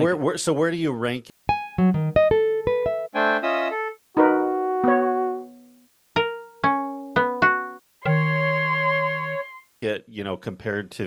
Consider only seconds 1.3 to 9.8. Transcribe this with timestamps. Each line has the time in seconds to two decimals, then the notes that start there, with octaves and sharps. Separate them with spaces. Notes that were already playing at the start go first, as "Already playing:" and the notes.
1.49 G#5
1.78 F#3
1.94 D#3
2.16 D#5
2.31 A4
2.67 B4
2.86 E5
3.15 A3 D4 C5 G5 G#5
3.43 C#4 F4 D#5 E5 D#6 E6
3.71 A4
4.17 D#4 F#4 A#4 B4
4.84 B3 C#5
6.16 A#4
6.63 C#4
7.16 B3
7.42 F#4
8.06 D#3 C#5 C6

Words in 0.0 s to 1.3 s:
like where, where, so where do you rank